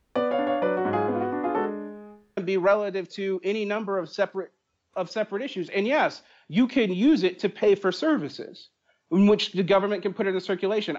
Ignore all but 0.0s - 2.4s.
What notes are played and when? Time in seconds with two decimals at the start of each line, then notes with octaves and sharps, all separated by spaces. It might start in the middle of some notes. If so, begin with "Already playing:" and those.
0.15 B3 B4 D5
0.31 C#5 F5
0.38 D4
0.47 C#5 F5
0.62 F#3 B4 D5
0.77 F#4
0.85 G#2
0.93 F4 G#4
1.08 B3
1.15 F4
1.20 F#4
1.32 D4 F#4
1.43 F4 G#4
1.55 G#3 F#4 A4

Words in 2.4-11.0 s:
to be relative to any number of separate of separate issues. And yes, you can use it to pay for services in which the government can put it in circulation.